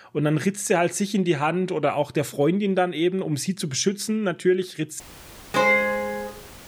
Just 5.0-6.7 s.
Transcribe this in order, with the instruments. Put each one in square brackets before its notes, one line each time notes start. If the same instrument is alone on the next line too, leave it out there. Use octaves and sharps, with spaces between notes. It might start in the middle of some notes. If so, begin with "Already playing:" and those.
[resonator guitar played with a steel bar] G#3 G#4 C5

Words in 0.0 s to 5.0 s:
Und dann ritzt sie halt sich in die Hand oder auch der Freundin dann eben, um sie zu beschützen. Natürlich ritzt